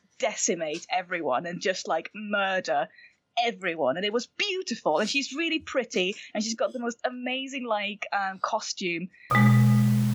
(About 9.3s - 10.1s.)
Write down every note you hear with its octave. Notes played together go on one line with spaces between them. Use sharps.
B2 G#3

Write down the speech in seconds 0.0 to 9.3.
decimate everyone and just like murder everyone and it was beautiful and she's really pretty and she's got the most amazing like um, costume